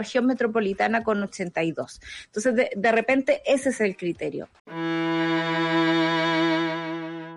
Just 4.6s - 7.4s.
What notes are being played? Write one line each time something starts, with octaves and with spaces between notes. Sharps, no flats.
E3 E4